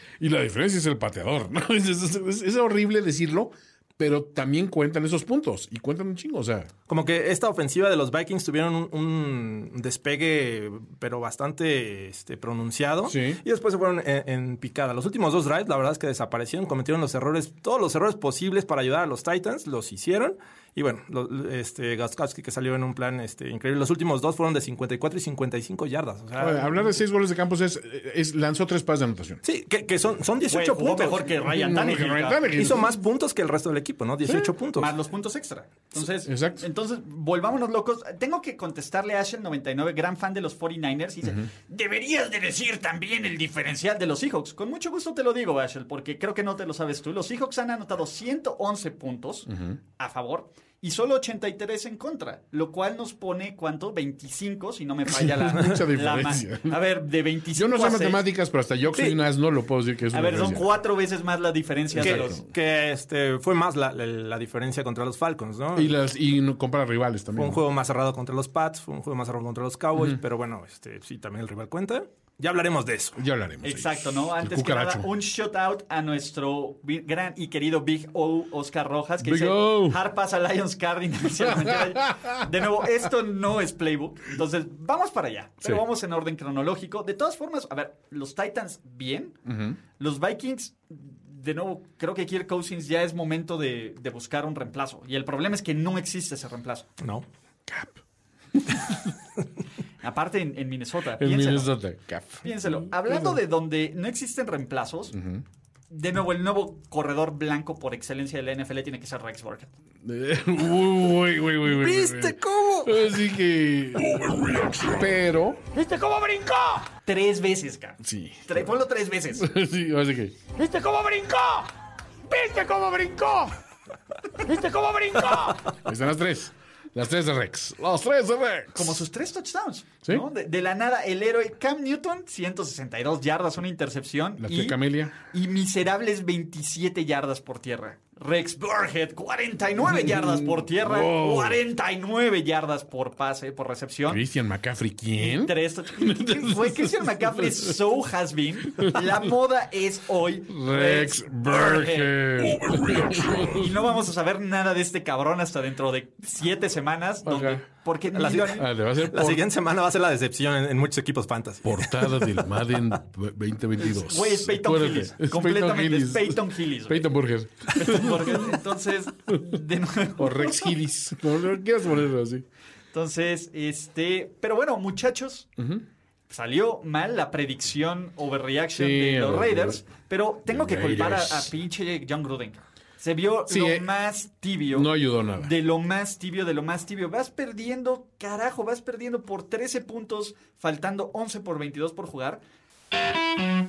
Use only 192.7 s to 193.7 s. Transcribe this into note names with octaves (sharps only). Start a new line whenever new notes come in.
G4 F5
E4
F#3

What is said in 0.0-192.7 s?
Y la diferencia es el pateador, ¿no? Es, es- es- es horrible decirlo, pero también cuentan esos puntos y cuentan un chingo, o sea. Como que esta ofensiva de los Vikings tuvieron un, un despegue, pero bastante este, pronunciado. Sí. Y después se fueron en, en picada. Los últimos dos drives, la verdad es que desaparecieron, cometieron los errores, todos los errores posibles para ayudar a los Titans, los hicieron. Y bueno, lo- este Gaskowski que salió en un plan este, increíble. Los últimos dos fueron de 54 y 55 yardas. O sea, Oye, hablar de seis goles de campos es, es lanzó tres pases de anotación. sí, que, que son, son Güey, 18 jugó puntos. mejor que Ryan. Tannehill. Hizo más puntos que el resto del equipo, ¿no? 18 puntos. Más los puntos extra. Entonces, Exacto. entonces, volvámonos locos. Tengo que contestarle a Ashel99, gran fan de los 49ers, y dice, deberías de decir también el diferencial de los Seahawks. Con mucho gusto te lo digo, Ashel, porque creo que no te lo sabes tú. Los Seahawks han anotado 111 puntos a favor y solo 83 en contra, lo cual nos pone, ¿cuánto? 25, si no me falla la... Mucha la diferencia. a ver, de 25 Yo no sé matemáticas, pero hasta yo que soy un asno lo puedo decir que es A una ver, son cuatro veces más la diferencia de que, los... que, este, fue más la, la- la diferencia contra los Falcons, ¿no? Y, las, y compara rivales Fue también. un juego más cerrado contra los Pats, fue un juego más cerrado contra los Cowboys, pero bueno, este, sí, también el rival cuenta. Ya hablaremos de eso. Ya hablaremos. Exacto. ¿no? Antes que nada, un shout out a nuestro gran y querido Big O, Oscar Rojas, que Big dice O. Hard pass a Lions Cardinals. de nuevo, esto no es playbook. Entonces, vamos para allá. Pero Sí. vamos en orden cronológico. De todas formas, a ver, los Titans, bien. Los Vikings, de nuevo, creo que Kirk Cousins ya es momento de, de buscar un reemplazo. Y el problema es que no existe ese reemplazo. No. Aparte en, en Minnesota. En piénselo. Minnesota. Piénselo. Hablando de donde no existen reemplazos, de nuevo, el nuevo corredor blanco por excelencia de la NFL tiene que ser Rex Burkhead. Uy, uy, uy, uy, uy, ¿Viste uy. cómo? Así que. Pero. ¿Viste cómo brincó? Tres veces, cara. Sí. Tre- ponlo tres veces. Sí, así que. ¿Viste cómo brincó? ¿Viste cómo brincó? ¿Viste cómo brincó? Ahí están las tres. Las tres de Rex. Las tres de Rex. Como sus tres touchdowns. Sí. ¿no? De, de la nada, el héroe Cam Newton, 162 yardas, una intercepción. La y, Camelia. y miserables 27 yardas por tierra. Rex Burhead, 49 yardas por tierra, Wow. 49 yardas por pase, por recepción. Christian McCaffrey, ¿quién? Tres. Fue Christian McCaffrey so has been. La moda es hoy Rex Burhead. Y no vamos a saber nada de este cabrón hasta dentro de siete semanas. Donde, porque La- Ah, La por- siguiente semana va a ser la decepción en, en muchos equipos fantasy. portada del Madden 2022. Güey, es Peyton Hillis. Completamente, es. Peyton Hillis. Peyton Burger. Porque, entonces, de nuevo. O Rex Hillis. Como lo quieras ponerlo así. Entonces, este. Pero bueno, muchachos. Salió mal la predicción overreaction Sí, de los Raiders. Pero tengo que culpar a, Raiders. a pinche John Gruden. Se vio Sí, lo eh, más tibio. No ayudó nada. De lo más tibio, de lo más tibio. Vas perdiendo, carajo, vas perdiendo por 13 puntos, faltando 11 por 22 por jugar.